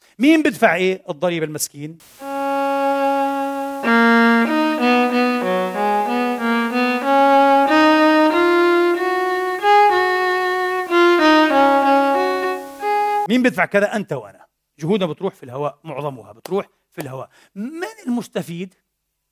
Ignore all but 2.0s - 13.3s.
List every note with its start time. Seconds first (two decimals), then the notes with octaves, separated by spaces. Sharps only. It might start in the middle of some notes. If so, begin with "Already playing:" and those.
2.25 C#4
3.84 A#3
4.48 D#4
4.81 B3
5.13 B3
5.45 F#3
5.77 G#3
6.09 B3
6.41 A#3
6.73 B3
7.05 C#4
7.69 D#4
8.33 F4
8.97 F#4
9.62 G#4
9.93 F#4
10.89 F4
11.22 D#4
11.53 C#4
11.85 C#4
12.17 F#4
12.81 G#4